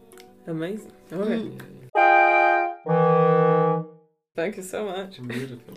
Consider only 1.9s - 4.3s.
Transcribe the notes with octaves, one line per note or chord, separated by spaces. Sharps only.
F4 G#4 D#5 G5
D#3 E3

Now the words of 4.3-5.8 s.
thank you so much. Beautiful.